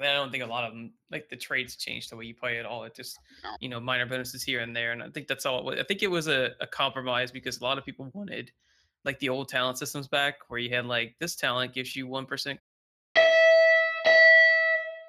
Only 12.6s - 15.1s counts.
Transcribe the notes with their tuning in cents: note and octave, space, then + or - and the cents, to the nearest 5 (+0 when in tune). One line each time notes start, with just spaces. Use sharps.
E5 -15
E5 -20